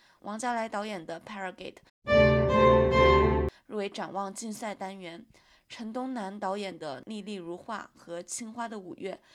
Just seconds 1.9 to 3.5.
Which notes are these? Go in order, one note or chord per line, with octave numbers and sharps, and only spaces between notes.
D2 C3 A3 D5
D2 C3 A3 C5
D2 C3 A3 C5